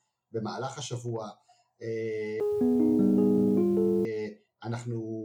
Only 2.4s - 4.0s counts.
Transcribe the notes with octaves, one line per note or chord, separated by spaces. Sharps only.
G#4
B3
D#4
G3
G#4
G3
F4
A4